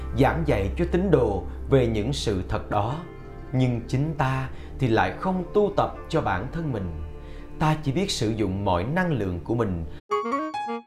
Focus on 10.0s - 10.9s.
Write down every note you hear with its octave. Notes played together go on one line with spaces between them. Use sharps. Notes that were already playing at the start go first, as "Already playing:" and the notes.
G#4 C#6
A#3
C#4 C#6
D#4
G#5
A#3